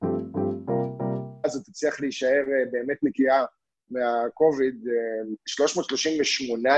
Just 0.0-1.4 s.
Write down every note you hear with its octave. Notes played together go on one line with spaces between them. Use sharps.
G2 F3 A3 C4 G4
G2 F3 A3 C4 G4
C3 G3 A#3 F4 A#4
C3 G3 A#3 F4 A#4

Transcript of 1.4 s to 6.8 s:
הזאת תצליח להישאר אה, באמת נקייה מהקוביד. אה, 338